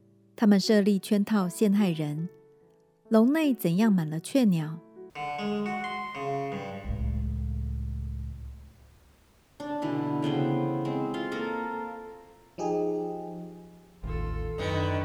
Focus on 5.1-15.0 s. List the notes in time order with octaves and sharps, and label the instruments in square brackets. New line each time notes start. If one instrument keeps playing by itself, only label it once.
[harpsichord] D3
G#3
F#4
C6
C#3
G2
[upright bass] C#2 A2
[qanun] D4
B2 D3 E3 E4
C#3 B3 C5 G5
G#3 C4
F4 F5 C6
A#3 A4 A#4
[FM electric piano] F3 D#4 G4 G#4
[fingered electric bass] A1 D#2 [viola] F4 A4
[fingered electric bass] F#2 [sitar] D3 D#3 [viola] B4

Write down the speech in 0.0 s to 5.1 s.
他们设立圈套陷害人，笼内怎样满了雀鸟，